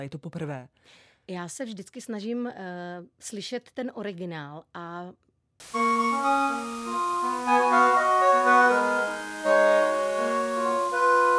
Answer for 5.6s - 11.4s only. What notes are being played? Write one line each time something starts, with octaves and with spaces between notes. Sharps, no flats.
A#3 C#6
C#6
C#4
D#6
A#3
F4
B3
G#5
F#4
F5
F#4 D#5
C#5
B3
B4
G#3 A#4
D#4
G#3 C#5
F#4
A#3
F4
F4 B4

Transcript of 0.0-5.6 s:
Je to poprvé? Já se vždycky snažím uh, slyšet ten originál a